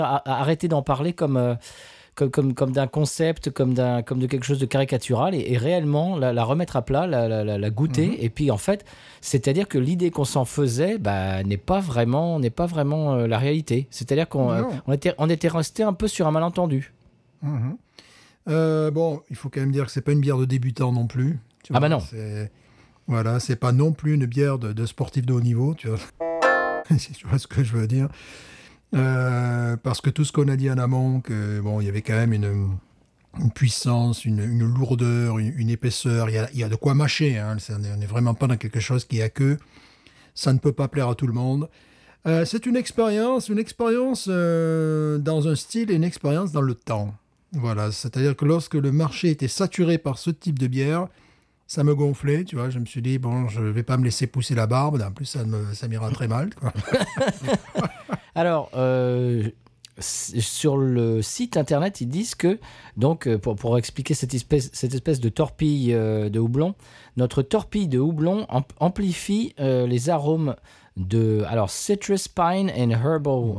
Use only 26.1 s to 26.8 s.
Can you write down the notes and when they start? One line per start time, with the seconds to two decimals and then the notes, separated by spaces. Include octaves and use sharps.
26.20 E3
26.41 D#3 A3 C4 F4